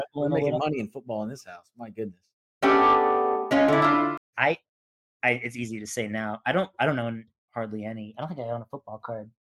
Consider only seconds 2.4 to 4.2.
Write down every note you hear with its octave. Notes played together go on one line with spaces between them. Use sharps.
A3 B3 C#4 D4 G4 G#4
G#3 C#4 F4
D3 E4
E4 F4